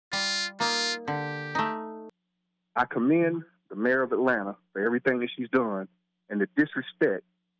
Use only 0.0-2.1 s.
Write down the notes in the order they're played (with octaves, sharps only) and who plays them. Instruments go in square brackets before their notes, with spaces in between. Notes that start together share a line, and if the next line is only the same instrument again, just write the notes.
[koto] G3 [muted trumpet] F4
[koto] A#3 D#4 [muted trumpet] F4
[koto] D3 [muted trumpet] G4
[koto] A3 D#4